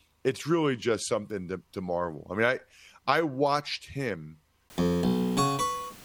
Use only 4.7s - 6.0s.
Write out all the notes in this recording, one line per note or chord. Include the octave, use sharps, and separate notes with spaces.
F2
B1
C#3 F#5 C#6
B4 C#6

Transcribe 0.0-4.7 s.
it's really just something to, to marvel. I mean, I I watched him